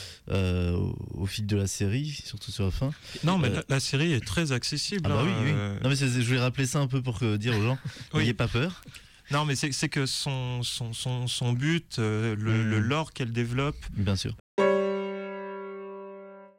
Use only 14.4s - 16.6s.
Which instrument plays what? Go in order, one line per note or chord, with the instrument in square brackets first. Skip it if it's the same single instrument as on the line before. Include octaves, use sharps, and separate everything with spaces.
[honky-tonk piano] G3 C#5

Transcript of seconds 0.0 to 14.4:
au, au fil de la série, surtout sur la fin. Non, mais la, la série est très accessible. Ah bah hein, oui, oui. Non mais je voulais rappeler ça un peu pour que- dire aux gens, Oui. n'ayez pas peur. Non, mais c'est que son, son, son, son but, euh, le, Mm. le lore qu'elle développe, Bien sûr.